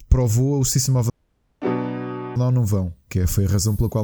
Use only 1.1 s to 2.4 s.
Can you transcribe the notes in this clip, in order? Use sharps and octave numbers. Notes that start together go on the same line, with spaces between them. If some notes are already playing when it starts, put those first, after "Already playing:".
B2 F#3 B3 D4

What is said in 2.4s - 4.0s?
Down não vão, que é, foi a razão pela qual